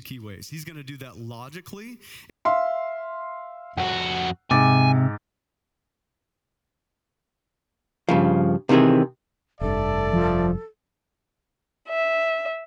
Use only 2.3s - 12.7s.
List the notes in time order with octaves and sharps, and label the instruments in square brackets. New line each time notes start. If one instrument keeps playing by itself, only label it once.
[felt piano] E5 F5 C6
[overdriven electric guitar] F2 F#4 [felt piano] F#5
[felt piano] G#2 D6 A6 [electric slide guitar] C3 [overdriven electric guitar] G#5
[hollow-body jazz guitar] G2 C#3 F3
C3 D#3 E3 C4 G#4
[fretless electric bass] F1 G2 [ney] A4 [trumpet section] D5 E5 A5
[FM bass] F3
[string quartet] E5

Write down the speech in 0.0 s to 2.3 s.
key ways. He's going to do that logically, and